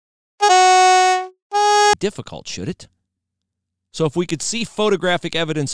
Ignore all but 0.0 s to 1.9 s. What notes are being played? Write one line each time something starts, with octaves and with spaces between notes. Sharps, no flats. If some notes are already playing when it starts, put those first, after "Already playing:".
G#4
F#4
G#4